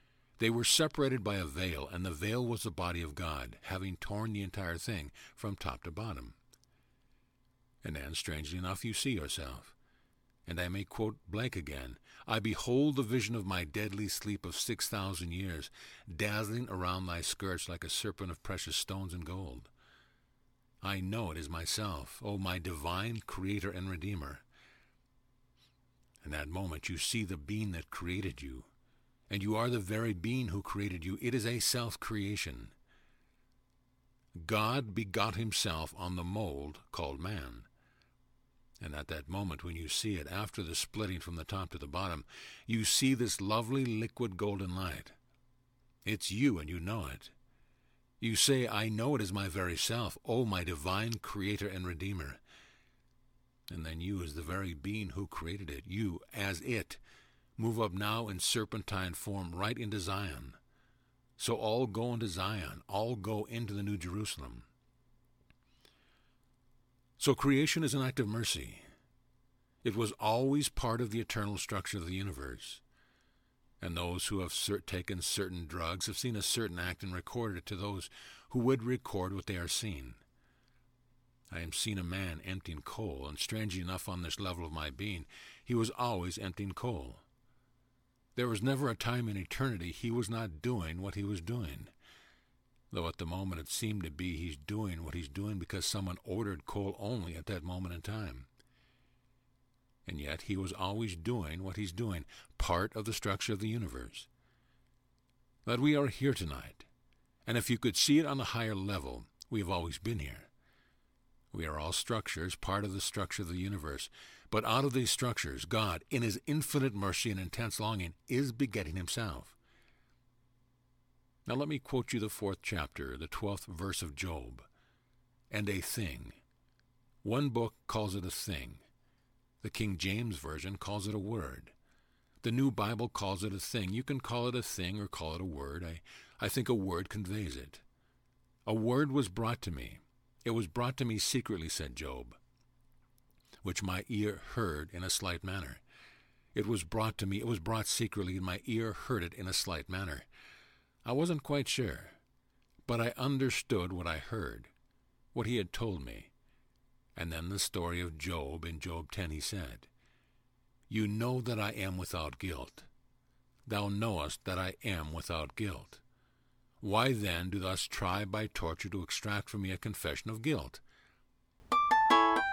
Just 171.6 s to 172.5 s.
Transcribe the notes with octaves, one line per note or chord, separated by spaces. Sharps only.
D6
A5
E4 A4 C#5 G#5
G5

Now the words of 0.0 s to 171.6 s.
They were separated by a veil, and the veil was the body of God, having torn the entire thing from top to bottom. And then, strangely enough, you see yourself. And I may quote again I behold the vision of my deadly sleep of six thousand years, dazzling around thy skirts like a serpent of precious stones and gold. I know it is myself, O my divine Creator and Redeemer. In that moment you see the being that created you, and you are the very being who created you. It is a self creation. God begot himself on the mold called man. And at that moment, when you see it, after the splitting from the top to the bottom, you see this lovely liquid golden light. It's you, and you know it. You say, I know it is my very self, O my divine Creator and Redeemer. And then you, as the very being who created it, you, as it, move up now in serpentine form right into Zion. So all go into Zion, all go into the New Jerusalem. So creation is an act of mercy. It was always part of the eternal structure of the universe. And those who have cert- taken certain drugs have seen a certain act and recorded it to those who would record what they are seeing. I am seen a man emptying coal, and strangely enough, on this level of my being, he was always emptying coal. There was never a time in eternity he was not doing what he was doing. Though at the moment it seemed to be he's doing what he's doing because someone ordered coal only at that moment in time. And yet he was always doing what he's doing, part of the structure of the universe. That we are here tonight, and if you could see it on a higher level, we have always been here. We are all structures, part of the structure of the universe. But out of these structures, God, in his infinite mercy and intense longing, is begetting himself. Now let me quote you the fourth chapter, the twelfth verse of Job. And a thing. One book calls it a thing. The King James Version calls it a word. The New Bible calls it a thing. You can call it a thing or call it a word. I, I think a word conveys it. A word was brought to me. It was brought to me secretly, said Job, which my ear heard in a slight manner. It was brought to me, it was brought secretly, and my ear heard it in a slight manner. I wasn't quite sure, but I understood what I heard, what he had told me. And then the story of Job in Job 10 he said, You know that I am without guilt. Thou knowest that I am without guilt. Why then do thou try by torture to extract from me a confession of guilt?